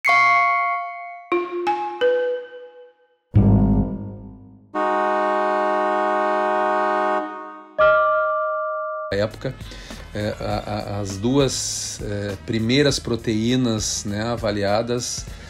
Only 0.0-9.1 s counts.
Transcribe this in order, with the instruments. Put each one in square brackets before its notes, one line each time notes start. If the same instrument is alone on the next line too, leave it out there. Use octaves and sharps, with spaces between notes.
[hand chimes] F5 C#6 C7 C#7
[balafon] F4
G#5
B4
[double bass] G#1 [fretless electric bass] G#2 G3
[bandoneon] G#3 D#4 F#4
[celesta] D#5 D6 F6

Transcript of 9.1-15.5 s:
época, é, a, a, as duas é, primeiras proteínas né, avaliadas